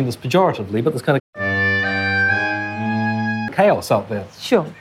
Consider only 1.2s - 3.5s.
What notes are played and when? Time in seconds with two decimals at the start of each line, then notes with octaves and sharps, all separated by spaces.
1.37 G2 D5
1.83 G2 G5
2.30 G#2 G#5
2.75 A2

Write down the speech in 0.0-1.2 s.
this pejoratively, but there's kind